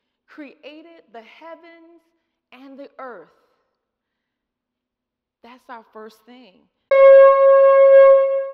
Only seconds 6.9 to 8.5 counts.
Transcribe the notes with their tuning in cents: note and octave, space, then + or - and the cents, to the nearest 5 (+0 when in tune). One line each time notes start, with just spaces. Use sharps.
C#5 -30